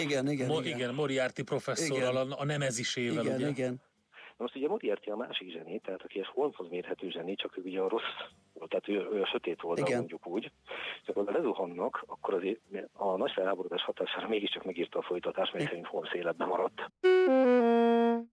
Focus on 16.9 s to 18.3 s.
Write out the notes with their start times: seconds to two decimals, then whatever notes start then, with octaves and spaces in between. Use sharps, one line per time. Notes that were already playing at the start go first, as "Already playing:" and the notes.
17.04 F#4
17.28 C4
17.44 B3
17.61 A#3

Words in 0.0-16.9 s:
Igen, igen, Mo- igen. igen, Moriarty professzorral, a, a nemezisével, igen, ugye? Igen, Na most ugye Moriarty a másik zseni, tehát aki ez Holmeshoz mérhető zseni, csak ő ugye a rossz, tehát ő, ő a sötét oldal Igen. mondjuk úgy. Csak oda lezuhannak, akkor azért a nagy felháborodás hatására mégiscsak megírta a folytatást, mely szerint Holmes életben maradt.